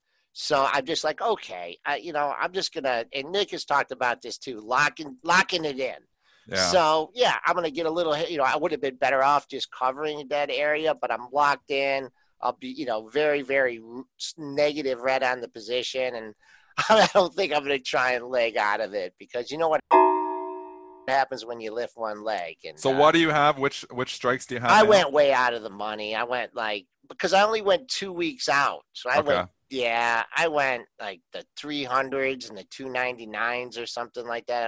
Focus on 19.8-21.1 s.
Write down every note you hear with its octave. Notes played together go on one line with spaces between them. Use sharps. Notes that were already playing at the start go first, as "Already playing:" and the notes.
D#4 F#4 E5 A5 A#5 D6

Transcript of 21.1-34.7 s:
happens when you lift one leg. And so uh, what do you have? Which which strikes do you have? I now? went way out of the money. I went like because I only went two weeks out, so I Okay. went. Yeah, I went like the 300s and the 299s or something like that.